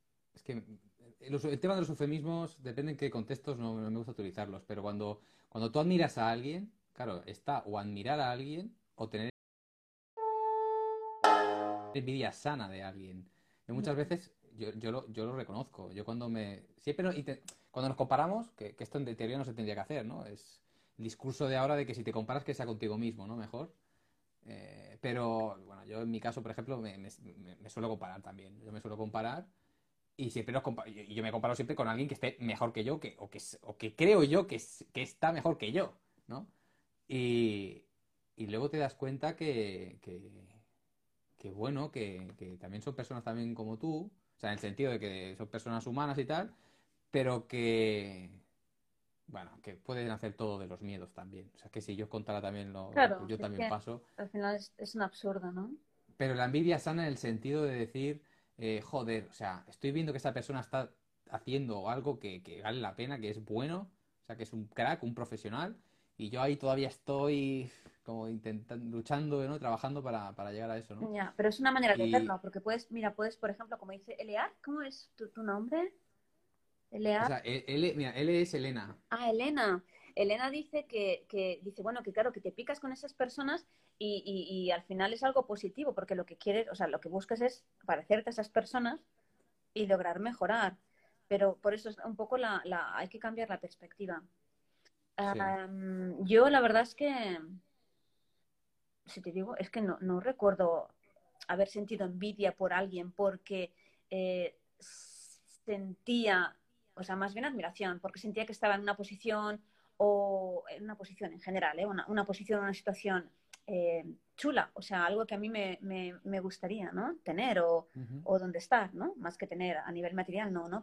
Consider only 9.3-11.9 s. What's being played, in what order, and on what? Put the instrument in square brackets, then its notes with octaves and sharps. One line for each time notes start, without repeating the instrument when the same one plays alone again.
[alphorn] A4
[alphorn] G#2 [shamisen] G#4 A4